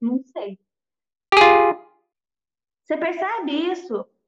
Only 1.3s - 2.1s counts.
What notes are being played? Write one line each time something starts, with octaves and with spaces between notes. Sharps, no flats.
F4 G4 G#4